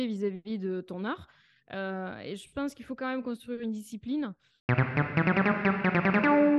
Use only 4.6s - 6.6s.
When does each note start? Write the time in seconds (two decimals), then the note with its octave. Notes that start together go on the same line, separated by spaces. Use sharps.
4.69 B2
4.78 C3
4.97 D3
5.17 E3
5.27 F#3
5.36 G3
5.46 G#3
5.65 G3
5.84 F#3
5.95 F3
6.05 G3
6.14 G#3
6.24 D4